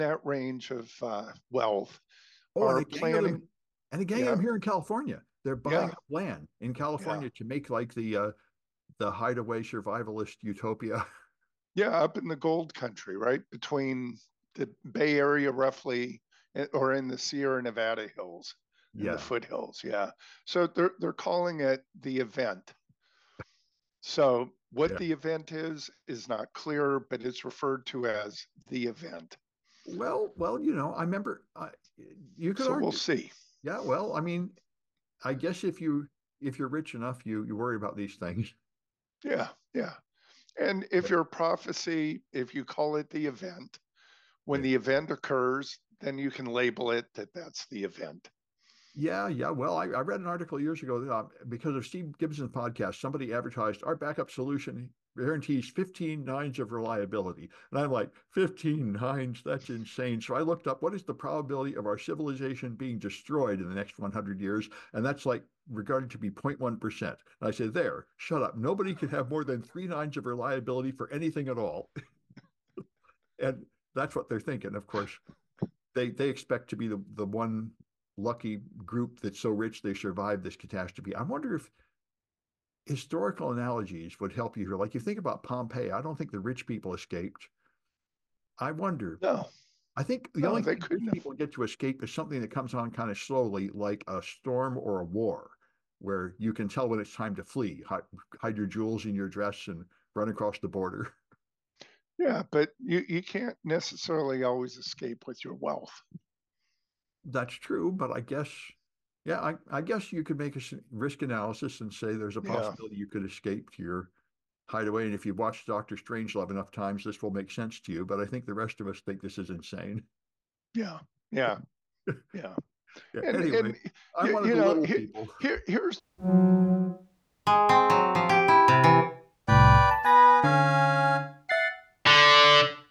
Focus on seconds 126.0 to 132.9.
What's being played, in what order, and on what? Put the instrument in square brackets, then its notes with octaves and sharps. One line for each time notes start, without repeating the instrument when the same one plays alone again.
[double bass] F3 F#3
[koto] G#3
C4
F#3
F3
G4
E4
C3
E3
[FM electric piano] C2 A2 [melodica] B4 D5 G5
[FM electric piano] A5
[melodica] B3 B4 [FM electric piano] G#5 A#6
[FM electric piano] D3 [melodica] C#4 F5 G#5
[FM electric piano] E5 A6 C7 [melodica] F#5
[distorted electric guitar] D3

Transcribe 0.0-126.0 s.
that range of uh, wealth oh, are and planning. And again, yeah. I'm here in California. They're buying yeah. land in California yeah. to make like the uh, the hideaway survivalist utopia. Yeah, up in the gold country, right between the Bay Area, roughly, eh, or in the Sierra Nevada hills, Yeah. the foothills. Yeah. So they're they're calling it the event. So what Yeah. the event is is not clear, but it's referred to as the event. Well, well, you know, I remember I, you could So argue. we'll see. Yeah, well, I mean, I guess if you if you're rich enough, you you worry about these things. Yeah, yeah. And if you're prophecy, if you call it the event, when the event occurs, then you can label it that that's the event. Yeah, yeah. Well, I, I read an article years ago that, uh, because of Steve Gibson's podcast. Somebody advertised our backup solution guarantees 15 nines of reliability. And I'm like, 15 nines? That's insane. So I looked up what is the probability of our civilization being destroyed in the next 100 years? And that's like regarded to be 0.1%. And I said, there, shut up. Nobody can have more than three nines of reliability for anything at all. and that's what they're thinking. Of course, they they expect to be the, the one lucky group that's so rich they survived this catastrophe. I wonder if historical analogies would help you here. Like you think about Pompeii, I don't think the rich people escaped. I wonder. No, I think the No, only thing rich people get to escape is something that comes on kind of slowly, like a storm or a war, where you can tell when it's time to flee, hide, hide your jewels in your dress and run across the border. yeah, but you, you can't necessarily always escape with your wealth. That's true, but I guess, yeah, I, I guess you could make a risk analysis and say there's a Yeah, possibility you could escape to your hideaway. And if you've watched Doctor Strangelove enough times, this will make sense to you. But I think the rest of us think this is insane. yeah, yeah, yeah. Yeah, And anyway, and I'm you, you know, here, people. here here's